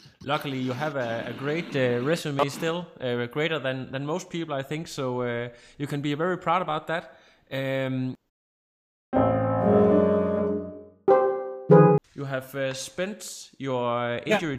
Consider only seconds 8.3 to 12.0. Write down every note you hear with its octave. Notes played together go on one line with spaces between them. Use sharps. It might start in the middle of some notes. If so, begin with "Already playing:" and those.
A1 C4
F#2 G#3
D4
G4 C5
D3 D#3 F3 G#4 B4 C5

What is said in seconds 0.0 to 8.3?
Luckily, you have a, a great uh, resume still, uh, greater than, than most people, I think. So uh, you can be very proud about that. Um,